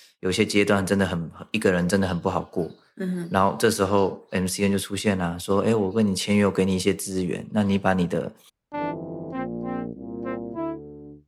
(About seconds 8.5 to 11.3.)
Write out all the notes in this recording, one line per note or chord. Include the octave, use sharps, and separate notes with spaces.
G1 F2 E3 D4
A#1 A#2 C4
C4
C2 A#2
C4
D2 D3 E4